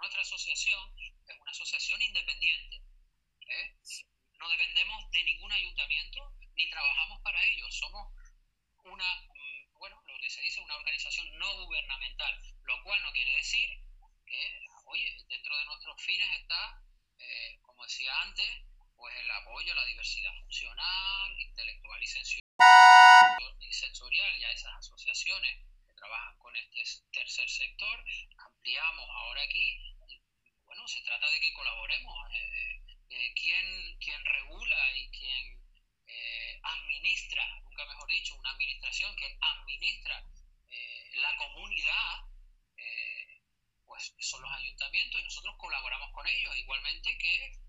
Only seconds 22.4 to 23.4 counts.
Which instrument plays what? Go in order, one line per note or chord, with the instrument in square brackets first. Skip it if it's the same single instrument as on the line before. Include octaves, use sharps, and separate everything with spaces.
[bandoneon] F#5 A#5 B5